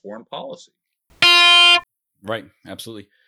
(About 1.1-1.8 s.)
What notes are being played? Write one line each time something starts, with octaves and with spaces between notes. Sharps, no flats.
F4